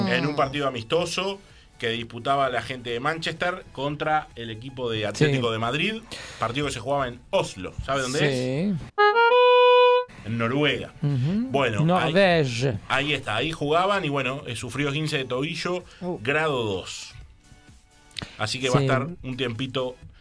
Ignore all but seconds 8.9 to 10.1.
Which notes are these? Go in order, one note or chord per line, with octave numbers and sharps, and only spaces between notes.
G#4
A#4
B4